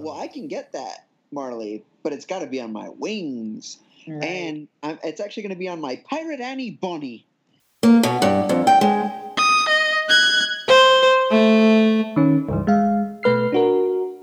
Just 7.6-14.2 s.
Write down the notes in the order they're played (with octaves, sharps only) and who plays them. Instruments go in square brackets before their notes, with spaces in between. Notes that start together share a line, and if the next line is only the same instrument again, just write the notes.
[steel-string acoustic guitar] A#3
B2
G2
F2
G5
G#3
[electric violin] D#6
D#5
F#6 G#6
[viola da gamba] C5
A3
[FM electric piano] D#3 C#4
C#2 G2 E3
G#3 F5
B2 A3 B4 F6 C7
D4 F#4 A#4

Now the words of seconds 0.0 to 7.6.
well, I can get that, Marley, but it's got to be on my wings, Right. and i it's actually going to be on my Pirate Annie Bonnie